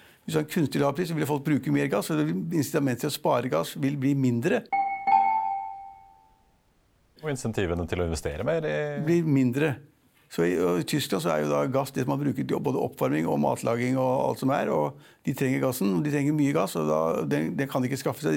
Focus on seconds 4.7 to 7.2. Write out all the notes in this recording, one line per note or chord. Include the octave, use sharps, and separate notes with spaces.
G5
G5 A5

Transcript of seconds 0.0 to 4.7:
Hvis du har en kunstig lav pris, så vil folk bruke mer gass. og Incitamentet til å spare gass vil bli mindre.